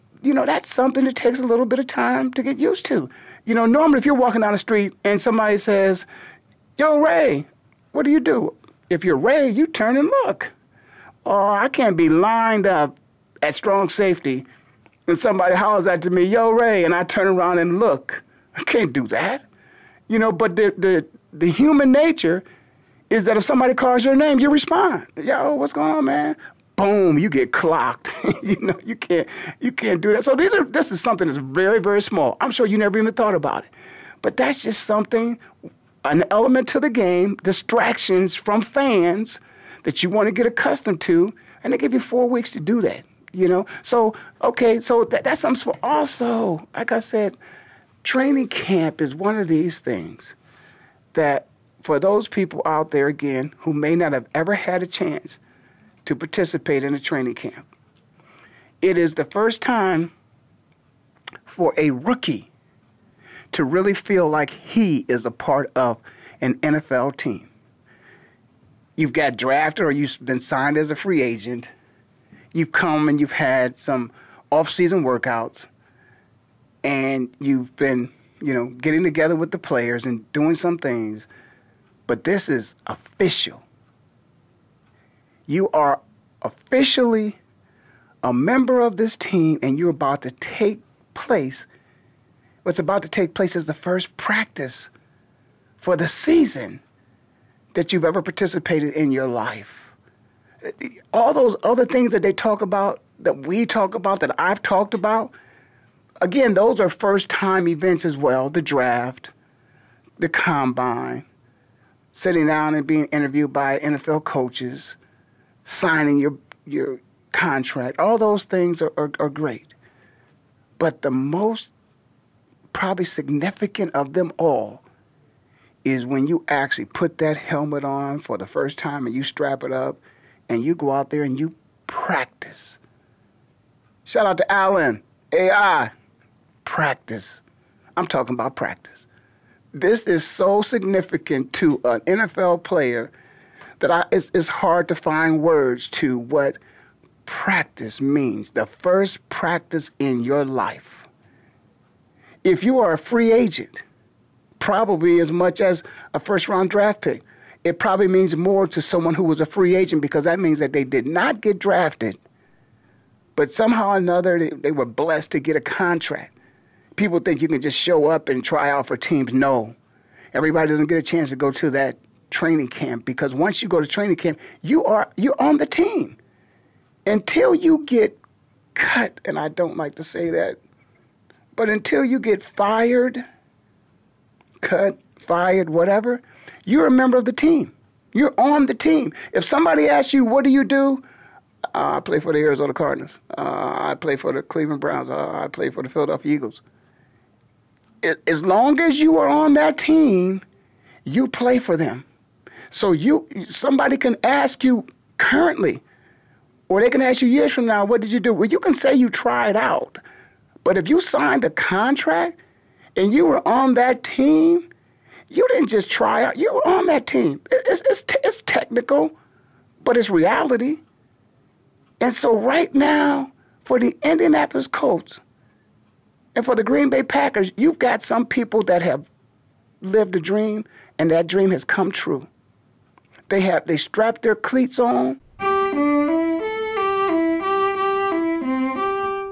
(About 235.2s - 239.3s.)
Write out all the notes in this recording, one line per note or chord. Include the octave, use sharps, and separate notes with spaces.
G4
D4
E4
A4
G4
E4
G4
G4
E4
C4
G4